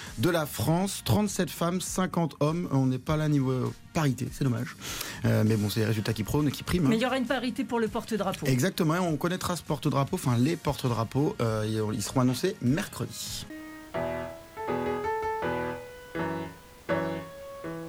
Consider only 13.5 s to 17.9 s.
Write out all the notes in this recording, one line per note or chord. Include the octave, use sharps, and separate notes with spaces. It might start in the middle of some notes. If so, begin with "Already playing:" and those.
Already playing: D#4
E2 B2 E4
A4
E2 B2 G#4
G#4
A4
A4
E2 B2 B4
F#2 E3
F#2 E3 C#5
E3